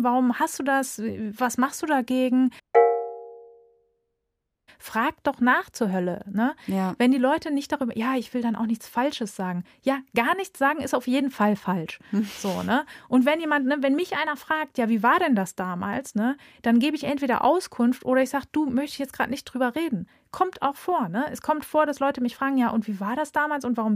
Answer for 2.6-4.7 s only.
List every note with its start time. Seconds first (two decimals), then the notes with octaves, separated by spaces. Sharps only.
2.75 G4 A#4 C#5 F5 F#5 G#5